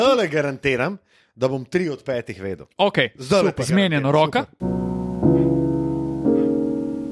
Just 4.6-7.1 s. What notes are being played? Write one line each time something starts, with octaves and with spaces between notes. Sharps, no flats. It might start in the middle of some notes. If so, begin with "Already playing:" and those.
Already playing: C#2 B2 F#3
C#2 C#3 E3
D#3 A#3 C#4 G#4